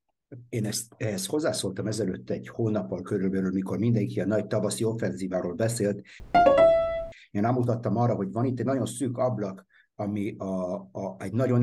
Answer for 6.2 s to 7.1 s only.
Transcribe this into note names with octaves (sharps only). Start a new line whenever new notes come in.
F5
C#5
E5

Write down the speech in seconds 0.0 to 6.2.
Én ezt, ehhez hozzászóltam ezelőtt egy hónappal körülbelül, mikor mindenki a nagy tavaszi offenzíváról beszélt.